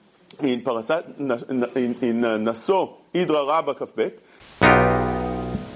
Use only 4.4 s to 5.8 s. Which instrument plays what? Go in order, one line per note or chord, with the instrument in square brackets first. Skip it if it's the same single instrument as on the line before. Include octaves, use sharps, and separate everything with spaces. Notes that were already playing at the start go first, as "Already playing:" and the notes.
[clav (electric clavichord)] B1 B3 D#4 F4 G4